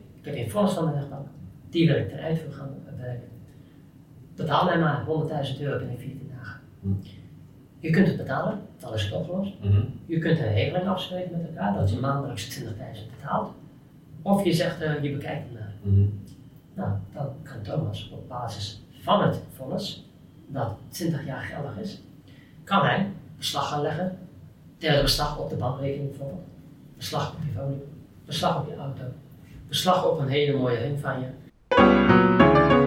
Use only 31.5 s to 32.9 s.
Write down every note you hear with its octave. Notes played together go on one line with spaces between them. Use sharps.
B4
C#2 C#3 G3 B3 C#5
A#2 F#3 B3
D2 C#3 E3 C#5
D5
C#3 B3 C#5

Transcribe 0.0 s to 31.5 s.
ik heb een vonnis van de rechtbank, die wil ik ten uitvoer gaan werken. Betaal mij maar 100.000 euro binnen 14 dagen. Mhm. Je kunt het betalen, dan is het opgelost. Mhm. Je kunt een regeling afspreken met elkaar, dat je maandelijks 20.000 betaalt. Of je zegt, eh, je bekijkt het maar. Mhm. Nou, dan kan Thomas op basis van het vonnis, dat 20 jaar geldig is, kan hij beslag gaan leggen. Derde beslag op de bankrekening bijvoorbeeld. Beslag op je woning. Beslag op je auto. Beslag op een hele mooie ring van je.